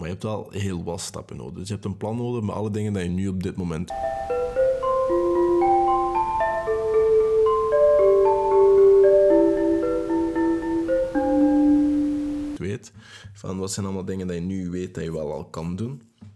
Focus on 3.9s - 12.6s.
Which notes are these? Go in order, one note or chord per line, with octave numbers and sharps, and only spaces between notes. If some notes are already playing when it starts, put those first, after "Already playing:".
Already playing: E5 G5
E5
B4
C5
C6
F4
F4
G5
C6
A5
E5
A4
A4
A4
C6
D5
G4
A5
G4
G4
D5
E4
E4
B4
E4
E4
E4
C5
D4
D4